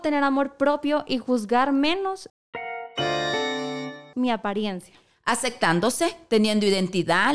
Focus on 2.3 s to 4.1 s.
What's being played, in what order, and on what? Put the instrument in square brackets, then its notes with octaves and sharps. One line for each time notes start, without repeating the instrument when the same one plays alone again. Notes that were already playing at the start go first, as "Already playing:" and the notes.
[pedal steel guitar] A#4 F5 F#5
[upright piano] D2 F4 F#7 [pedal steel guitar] C5 D#5 [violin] D5 A#6
[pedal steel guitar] D3 C4 F#5 [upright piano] A4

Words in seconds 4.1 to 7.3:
mi apariencia? aceptándose, teniendo identidad,